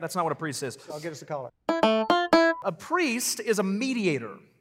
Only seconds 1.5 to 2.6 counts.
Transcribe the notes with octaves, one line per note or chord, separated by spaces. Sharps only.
E4
A3
F4
E4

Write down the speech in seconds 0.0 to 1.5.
That's not what a priest is. I'll get us a collar.